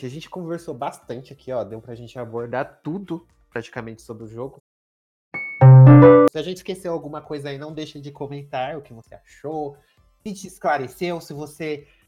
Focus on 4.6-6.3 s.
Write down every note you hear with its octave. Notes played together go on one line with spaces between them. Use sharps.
C#7
C3
D4
B4